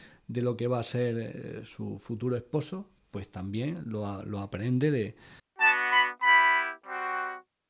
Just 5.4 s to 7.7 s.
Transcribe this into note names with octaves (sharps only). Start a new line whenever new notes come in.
B3 D4 F#4 A5
B5
B3 E4 G4 B5
G3 C4 F#4